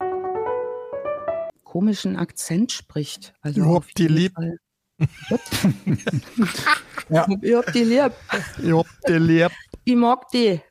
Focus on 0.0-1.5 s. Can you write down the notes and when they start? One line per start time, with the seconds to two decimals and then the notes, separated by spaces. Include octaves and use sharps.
0.01 F#4
0.12 F#4
0.24 F#4
0.35 A4
0.46 B4
0.93 C#5
1.05 D5
1.17 D5
1.28 E5